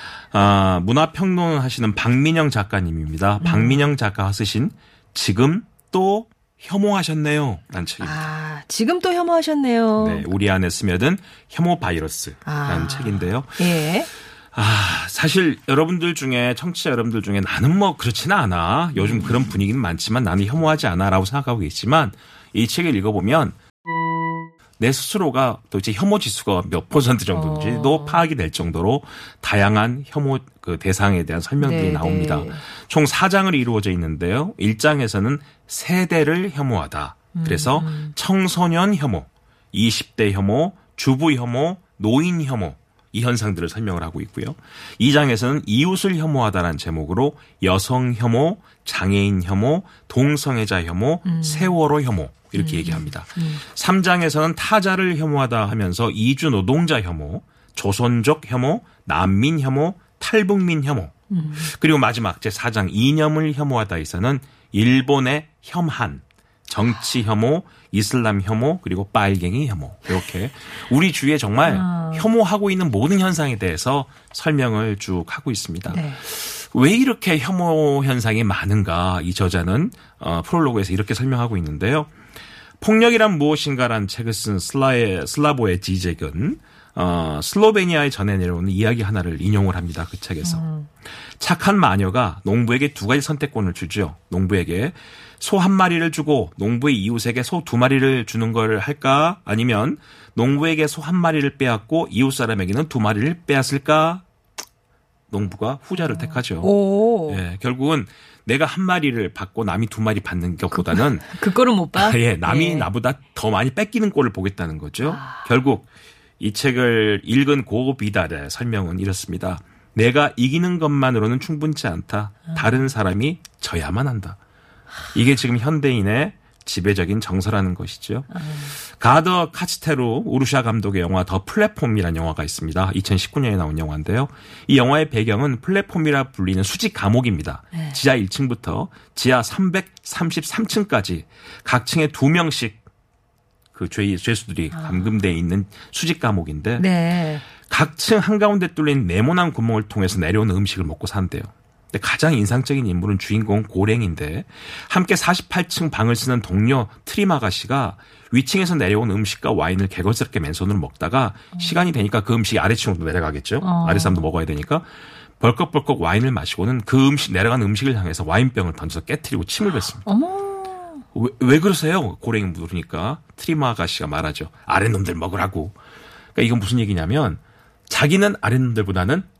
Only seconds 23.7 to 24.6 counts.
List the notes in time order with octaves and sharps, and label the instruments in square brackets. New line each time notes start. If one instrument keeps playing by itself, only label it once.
[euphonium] E3 [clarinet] B5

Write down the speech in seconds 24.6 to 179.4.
내 스스로가 또 이제 혐오 지수가 몇 퍼센트 정도인지도 어. 파악이 될 정도로 다양한 혐오 그 대상에 대한 설명들이 네, 나옵니다. 네. 총 4장을 이루어져 있는데요. 1장에서는 세대를 혐오하다. 그래서 음, 청소년 혐오, 20대 혐오, 주부 혐오, 노인 혐오 이 현상들을 설명을 하고 있고요. 2장에서는 이웃을 혐오하다라는 제목으로 여성 혐오, 장애인 혐오, 동성애자 혐오, 세월호 혐오 이렇게 얘기합니다. 3장에서는 타자를 혐오하다 하면서 이주 노동자 혐오, 조선족 혐오, 난민 혐오, 탈북민 혐오. 그리고 마지막 제 4장 이념을 혐오하다에서는 일본의 혐한, 정치 혐오, 이슬람 혐오, 그리고 빨갱이 혐오. 이렇게 우리 주위에 정말 혐오하고 있는 모든 현상에 대해서 설명을 쭉 하고 있습니다. 네. 왜 이렇게 혐오 현상이 많은가 이 저자는 어, 프롤로그에서 이렇게 설명하고 있는데요. 폭력이란 무엇인가라는 책을 쓴 슬라의 슬라보의 지젝은 어, 슬로베니아에 전해 내려오는 이야기 하나를 인용을 합니다. 그 책에서. 착한 마녀가 농부에게 두 가지 선택권을 주죠. 농부에게 소 한 마리를 주고 농부의 이웃에게 소 두 마리를 주는 걸 할까? 아니면 농부에게 소 한 마리를 빼앗고 이웃 사람에게는 두 마리를 빼앗을까? 농부가 후자를 택하죠. 오. 예, 결국은 내가 한 마리를 받고 남이 두 마리 받는 것보다는 그거를 못 봐? 예, 남이 예. 나보다 더 많이 뺏기는 꼴을 보겠다는 거죠. 결국 이 책을 읽은 고 비달의 설명은 이렇습니다. 내가 이기는 것만으로는 충분치 않다. 다른 사람이 져야만 한다. 이게 지금 현대인의 지배적인 정서라는 것이죠. 가더 카치테로 우르샤 감독의 영화 더 플랫폼이라는 영화가 있습니다. 2019년에 나온 영화인데요. 이 영화의 배경은 플랫폼이라 불리는 수직 감옥입니다. 지하 1층부터 지하 333층까지 각 층에 두 명씩 그 죄, 죄수들이 감금돼 있는 수직 감옥인데 네. 각층 한가운데 뚫린 네모난 구멍을 통해서 내려오는 음식을 먹고 산대요. 근데 가장 인상적인 인물은 주인공 고랭인데 함께 48층 방을 쓰는 동료 트림 아가씨가 위층에서 내려온 음식과 와인을 개걸스럽게 맨손으로 먹다가 시간이 되니까 그 음식이 아래층으로 내려가겠죠. 어. 아래 사람도 먹어야 되니까 벌컥벌컥 와인을 마시고는 그 음식 내려간 음식을 향해서 와인병을 던져서 깨뜨리고 침을 뱉습니다. 어머. 왜, 왜 그러세요? 고랭이 물으니까 트리마 아가씨가 말하죠. 아랫놈들 먹으라고. 그러니까 이건 무슨 얘기냐면 자기는 아랫놈들보다는